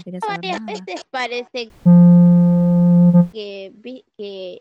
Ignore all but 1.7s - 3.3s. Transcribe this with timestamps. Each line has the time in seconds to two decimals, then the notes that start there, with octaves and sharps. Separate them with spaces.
1.85 F3
3.13 F3